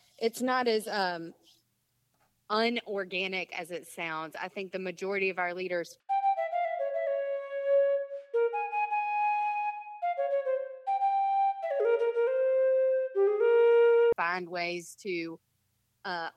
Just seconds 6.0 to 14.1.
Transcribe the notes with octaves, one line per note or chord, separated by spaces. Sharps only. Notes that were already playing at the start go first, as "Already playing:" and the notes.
G5
G5
E5
F5
E5
C#5
E5
C#5
A#4
G#5
G#5
G#5
F5
C#5
C#5
C5
G5
G5
E5
C#5
G#4
A#4
A#4
A#4
C5
G4
G#4
A#4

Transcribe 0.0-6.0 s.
it's not as um, unorganic as it sounds. I think the majority of our leaders